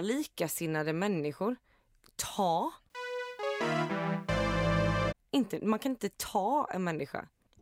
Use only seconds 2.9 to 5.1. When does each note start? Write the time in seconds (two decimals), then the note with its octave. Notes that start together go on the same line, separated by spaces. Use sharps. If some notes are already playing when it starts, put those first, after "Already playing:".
2.95 B4
3.39 G#4 C#5
3.60 D#3 A#3 F4 E5 B5
3.89 E3 G3
4.28 G#1 G#2 E3 C5 D5